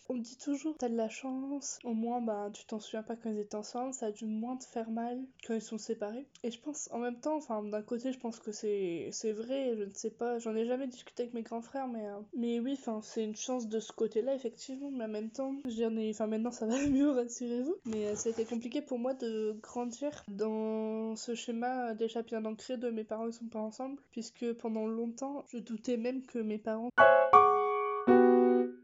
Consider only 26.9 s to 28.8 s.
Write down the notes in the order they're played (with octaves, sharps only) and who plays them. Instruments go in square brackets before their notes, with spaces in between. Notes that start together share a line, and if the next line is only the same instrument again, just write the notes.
[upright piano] C5 C#5 E5 G#5 C#6 F#6
G#4 F#5 C#6 D6
B3 F#4 G4